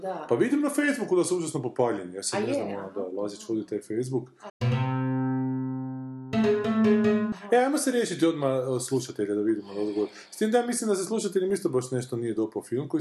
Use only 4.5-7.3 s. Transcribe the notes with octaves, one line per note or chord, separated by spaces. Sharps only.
B2
C3
A3
G#3
A3
G#3
G#3